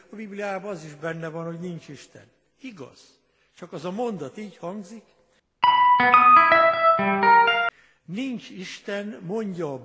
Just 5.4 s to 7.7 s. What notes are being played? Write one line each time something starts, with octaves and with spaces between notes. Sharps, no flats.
B5
B3
D#6
E4
E5
E5
G3
A#4
F5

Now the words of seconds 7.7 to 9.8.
nincs Isten, mondja a